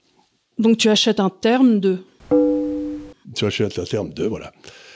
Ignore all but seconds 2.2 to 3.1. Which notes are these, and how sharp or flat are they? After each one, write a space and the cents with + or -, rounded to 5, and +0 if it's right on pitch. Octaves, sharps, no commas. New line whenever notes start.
D4 +30 B4 +0